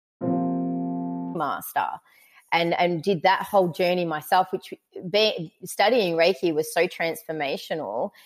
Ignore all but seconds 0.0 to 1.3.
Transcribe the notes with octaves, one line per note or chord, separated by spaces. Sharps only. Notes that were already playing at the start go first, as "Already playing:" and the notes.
C3 F3 A#3 C4 F4